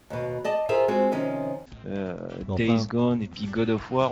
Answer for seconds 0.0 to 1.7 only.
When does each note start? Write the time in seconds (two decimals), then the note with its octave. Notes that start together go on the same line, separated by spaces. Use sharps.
0.10 D#2 B2
0.44 D5 D#5 A5
0.69 F4 G#4 A#4 C5 E5
0.88 G#3 C4 F4 F#4
1.12 C3 D#3 F3 C#4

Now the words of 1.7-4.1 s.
euh, Days Gone et puis God of War.